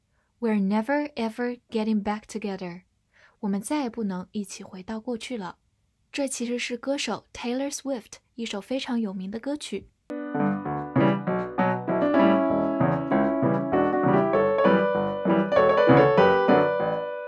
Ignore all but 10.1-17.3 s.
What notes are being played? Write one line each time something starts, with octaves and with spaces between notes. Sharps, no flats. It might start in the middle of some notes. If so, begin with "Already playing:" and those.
Already playing: B3 D4
D3
G2
D2
C#3 E3 G3
B1
B2 F#3
B1 E4
D4
C#4 E4
A2 G3
E1
E2 C#3
C#2 C#4 E4
C#3 E3 G3
E1 D4 F#4
D4 F#4
E2 C#3 G3
E4 G4
G1 A4 C#5
C#5
F#2 E3 G3 B4 D5
G1
F#2 E3 G3
D5
E1 A4 C#5
C#5
B4 D5
D2 C#3 E3
A4 C#5
F#1 G4 B4
F#2 D3 F#3 B4 D5
A1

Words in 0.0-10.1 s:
：We're never ever getting back together。我们再也不能一起回到过去了。这其实是歌手 Taylor Swift 一首非常有名的歌曲。